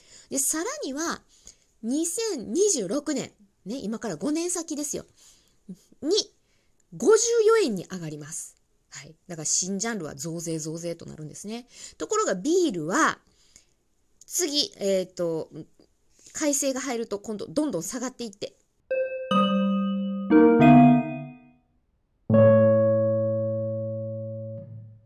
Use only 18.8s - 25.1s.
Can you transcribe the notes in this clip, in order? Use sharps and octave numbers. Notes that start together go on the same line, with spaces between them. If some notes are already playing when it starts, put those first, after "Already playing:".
C5
G3 C5 D#6 F#7
A#3 D#4 A#4
D3 B3 D#4 E5 F5 D#7
A2 C#5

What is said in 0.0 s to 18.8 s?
で、さらには、2026年、ね、今から5年先ですよ。に、54円に上がります。はい。だから新ジャンルは増税増税となるんですね。ところがビールは、次、えっ、ー、と、改正が入ると今度どんどん下がっていって、